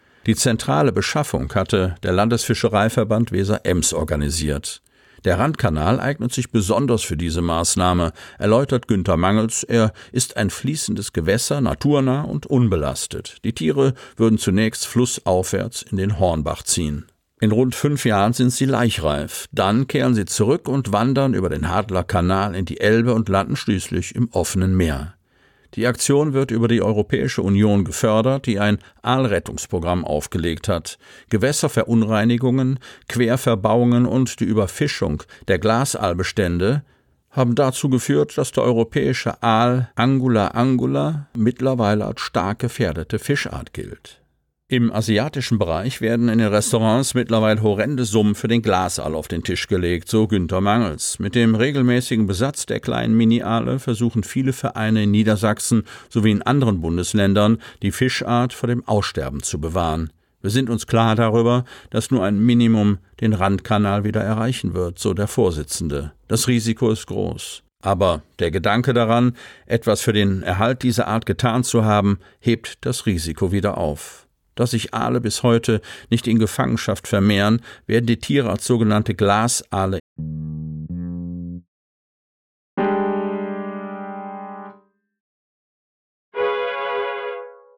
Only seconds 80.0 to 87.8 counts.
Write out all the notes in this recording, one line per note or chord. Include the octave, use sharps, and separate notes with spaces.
D#2
F2
G3 G#3 D4 G4
G#4 B4 C#5 F5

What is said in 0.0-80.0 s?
Die zentrale Beschaffung hatte der Landesfischereiverband Weser-Ems organisiert. Der Randkanal eignet sich besonders für diese Maßnahme, erläutert Günther Mangels. Er ist ein fließendes Gewässer, naturnah und unbelastet. Die Tiere würden zunächst flussaufwärts in den Hornbach ziehen. In rund fünf Jahren sind sie laichreif. Dann kehren sie zurück und wandern über den Hadler Kanal in die Elbe und landen schließlich im offenen Meer. Die Aktion wird über die Europäische Union gefördert, die ein Aalrettungsprogramm aufgelegt hat. Gewässerverunreinigungen, Querverbauungen und die Überfischung der Glasaalbestände haben dazu geführt, dass der europäische Aal Angula angula mittlerweile als stark gefährdete Fischart gilt. Im asiatischen Bereich werden in den Restaurants mittlerweile horrende Summen für den Glasaal auf den Tisch gelegt, so Günter Mangels. Mit dem regelmäßigen Besatz der kleinen Mini-Aale versuchen viele Vereine in Niedersachsen sowie in anderen Bundesländern, die Fischart vor dem Aussterben zu bewahren. Wir sind uns klar darüber, dass nur ein Minimum den Randkanal wieder erreichen wird, so der Vorsitzende. Das Risiko ist groß. Aber der Gedanke daran, etwas für den Erhalt dieser Art getan zu haben, hebt das Risiko wieder auf dass sich Aale bis heute nicht in Gefangenschaft vermehren, werden die Tiere als sogenannte Glasaale